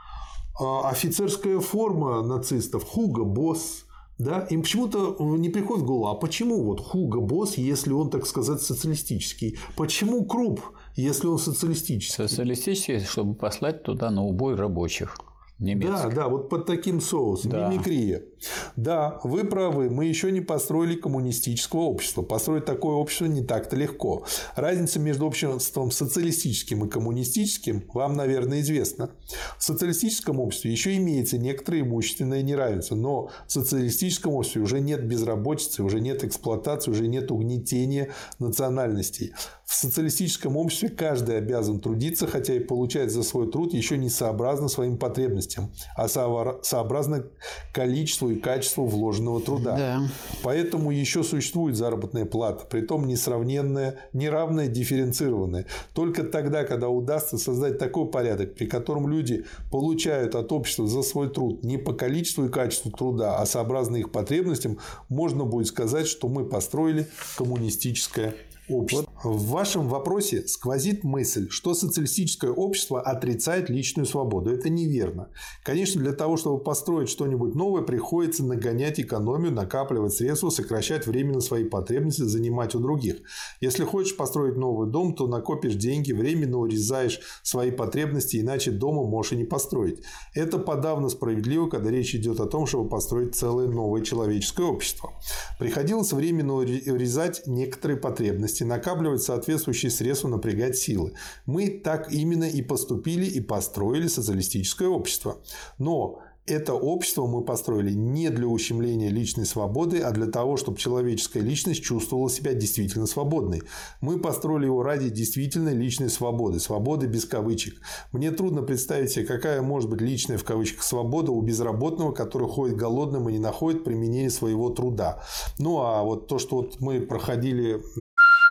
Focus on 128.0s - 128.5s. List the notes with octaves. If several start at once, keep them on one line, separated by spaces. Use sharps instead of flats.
F6